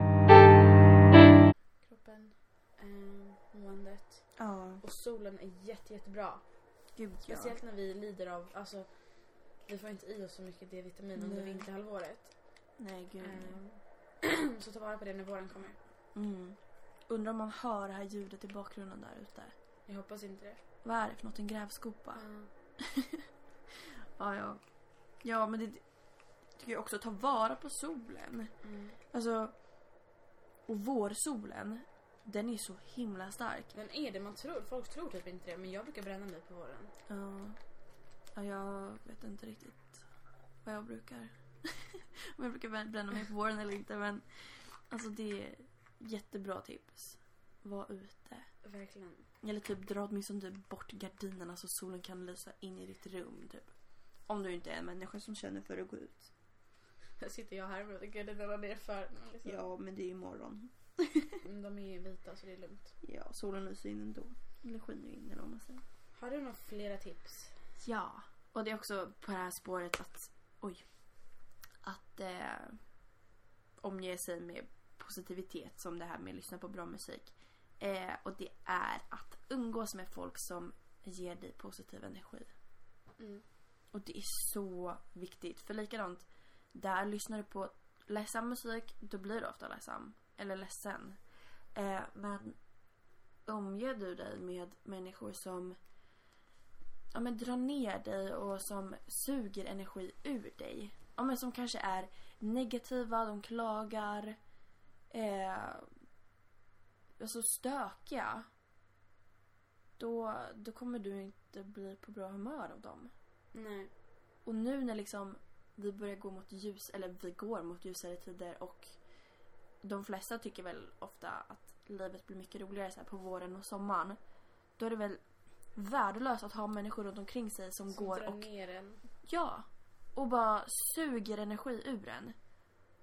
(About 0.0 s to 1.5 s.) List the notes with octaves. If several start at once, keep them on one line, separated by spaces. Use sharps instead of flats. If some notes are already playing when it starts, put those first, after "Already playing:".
Already playing: G2 D#3
G4 A4
D4 E4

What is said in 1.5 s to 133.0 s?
kroppen, eh, måendet. Ja. Och solen är jätte, jättebra. Gud ja. Speciellt när vi lider av, alltså vi får inte i oss så mycket D-vitamin under Nej. vinterhalvåret. Nej gud. Eh, så ta vara på det när våren kommer. Mm. Undrar om man hör det här ljudet i bakgrunden där ute. Jag hoppas inte det. Vad är det för något? En grävskopa? Ja. Ja, ja. Ja, men det tycker jag också. Ta vara på solen. Mm. Alltså. Och vårsolen. Den är så himla stark. Den är det, man tror, folk tror typ inte det men jag brukar bränna mig på våren. Ja. ja jag vet inte riktigt vad jag brukar. Om jag brukar bränna mig på våren eller inte. Men alltså det är jättebra tips. Var ute. Verkligen. Eller typ dra åtminstone typ bort gardinerna så solen kan lysa in i ditt rum. Typ. Om du inte är en människa som känner för att gå ut. Här sitter jag här med gardinerna nerför. Liksom. Ja, men det är ju imorgon. Mm, De är ju vita så det är lugnt. Ja, solen lyser in ändå. Eller skiner in eller vad man säger. Har du några flera tips? Ja, och det är också på det här spåret att, oj, att eh, omge sig med positivitet som det här med att lyssna på bra musik. Eh, och det är att umgås med folk som ger dig positiv energi. Mm. Och det är så viktigt. För likadant, där lyssnar du på ledsam musik, då blir du ofta ledsam. Eller ledsen. Eh, men omger du dig med människor som ja, men drar ner dig och som suger energi ur dig. Ja, men som kanske är negativa, de klagar. Eh, alltså stökiga. Då, då kommer du inte bli på bra humör av dem. Nej. Och nu när liksom vi börjar gå mot ljus, eller vi går mot ljusare tider och de flesta tycker väl ofta att livet blir mycket roligare så på våren och sommaren. Då är det väl värdelöst att ha människor runt omkring sig som, Som går och ner en. ja, och bara suger energi ur en.